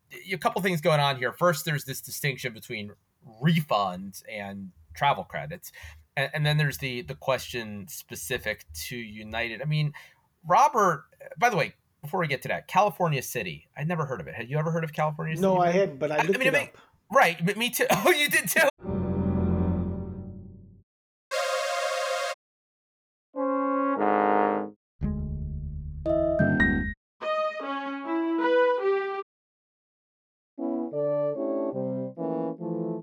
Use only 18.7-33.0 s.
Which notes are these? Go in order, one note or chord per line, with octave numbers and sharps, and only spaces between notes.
F1 G2 F#3 G3
C5 C#5 D#5 F5
C#4 C5
G#1 G#2 D3 A#4
E1 D2 G#3
E3 D#5 E5
D#1 G2 D3 G3 G6
F#1 D#2 G#3 A#6
D#5
C#4
E4
B4
G4
B3 C#4 E4
D3 A4 D5
A3 C#4 D4 E4 G4 C#5
C3 G3 C5
E3 F3 A3 A#3 C#4
E3 F3 A3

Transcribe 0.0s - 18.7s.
a couple things going on here. First, there's this distinction between refunds and travel credits, and, and then there's the the question specific to United. I mean, Robert. By the way, before we get to that, California City. I'd never heard of it. Had you ever heard of California City? No, I hadn't, but I looked I mean, it, it up. Right, but me too. Oh, you did too.